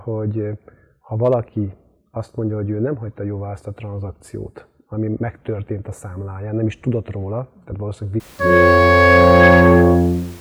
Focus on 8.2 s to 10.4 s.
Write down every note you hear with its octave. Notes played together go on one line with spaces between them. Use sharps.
F2 C#5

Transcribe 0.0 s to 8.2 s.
hogy ha valaki azt mondja, hogy ő nem hagyta jóvá azt a tranzakciót, ami megtörtént a számláján, nem is tudott róla, tehát valószínűleg